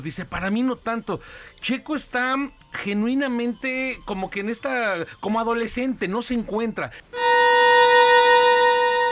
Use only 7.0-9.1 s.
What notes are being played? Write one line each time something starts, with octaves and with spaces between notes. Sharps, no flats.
B4 A#5